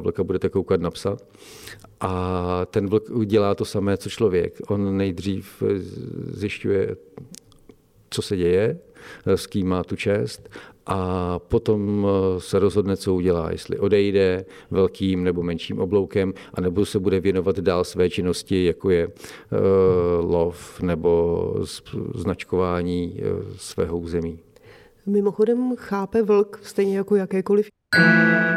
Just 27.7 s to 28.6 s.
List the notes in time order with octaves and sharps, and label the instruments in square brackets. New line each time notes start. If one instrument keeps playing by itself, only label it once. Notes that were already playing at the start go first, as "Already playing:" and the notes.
[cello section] E3 F3 A3 [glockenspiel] F#6 G#6